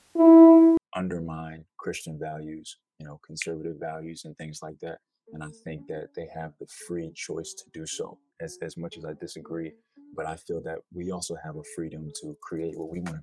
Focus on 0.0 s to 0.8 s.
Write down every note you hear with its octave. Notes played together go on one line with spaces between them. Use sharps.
E4